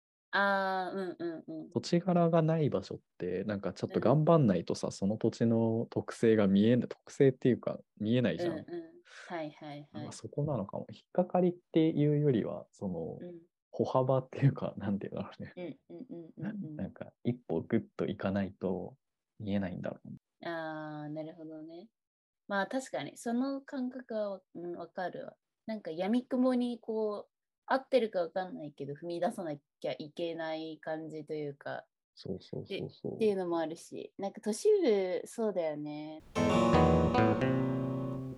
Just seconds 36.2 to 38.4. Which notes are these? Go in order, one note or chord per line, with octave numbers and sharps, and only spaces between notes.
E2 G#2 A4
A#2 E3 F#3
E2 D#3 B3
A2 B3
C3